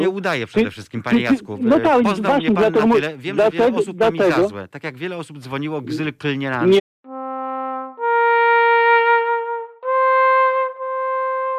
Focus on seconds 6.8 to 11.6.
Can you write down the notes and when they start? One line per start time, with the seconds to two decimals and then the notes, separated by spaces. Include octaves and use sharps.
7.08 C4
8.00 A#4
9.86 C5
10.79 C5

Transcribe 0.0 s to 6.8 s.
nie udaję przede wszystkim, panie Jacku. No tak, Poznał właśnie, mnie pan dlatego na tyle. Wiem, że wiele dlatego- osób ma mi za dlatego- złe. Tak jak wiele osób dzwoniło, gzyl klnie na antenie.